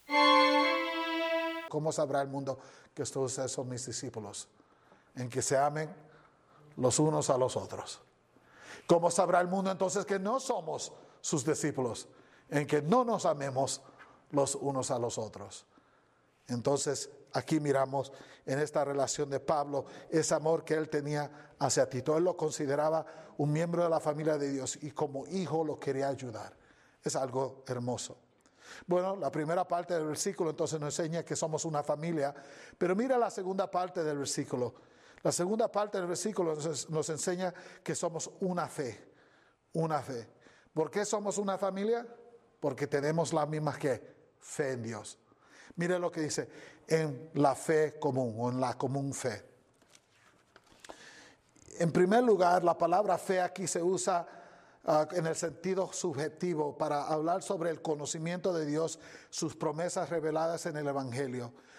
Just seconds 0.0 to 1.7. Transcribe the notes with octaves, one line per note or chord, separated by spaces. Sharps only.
D4 C5 C#6 C7
E4